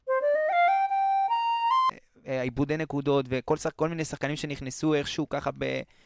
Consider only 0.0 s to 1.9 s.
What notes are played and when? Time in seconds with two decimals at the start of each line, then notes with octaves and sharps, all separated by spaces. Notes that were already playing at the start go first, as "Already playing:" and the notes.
0.08 C5
0.22 D5
0.35 D#5
0.49 G5
0.53 F5
0.68 G5
0.90 G5
1.29 A#5
1.71 C6